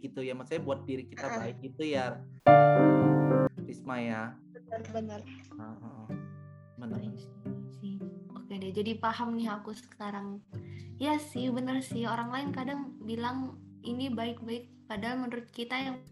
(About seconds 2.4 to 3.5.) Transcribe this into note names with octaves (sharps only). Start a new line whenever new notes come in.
D3 D5 F5
G3 C4 D#4
D3
G3 C4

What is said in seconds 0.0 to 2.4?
gitu ya maksudnya buat diri kita Ah. baik itu ya